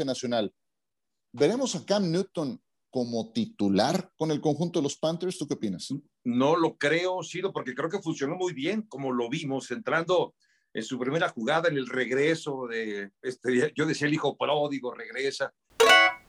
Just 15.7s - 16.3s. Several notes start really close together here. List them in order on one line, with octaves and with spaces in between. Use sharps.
A#4 C#5 E4 F#5